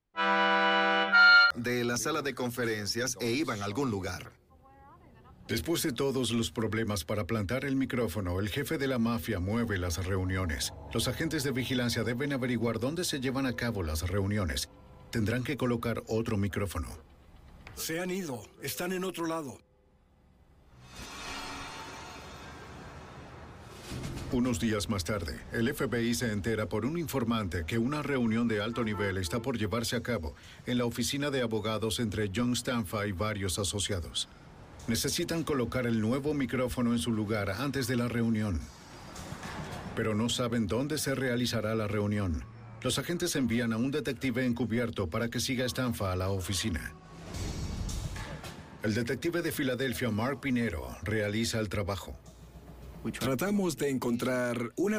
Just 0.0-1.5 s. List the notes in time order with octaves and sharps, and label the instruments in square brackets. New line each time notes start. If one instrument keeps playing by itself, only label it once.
[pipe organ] G3 E4 B4
[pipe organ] D5 F#5 A#5 [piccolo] F6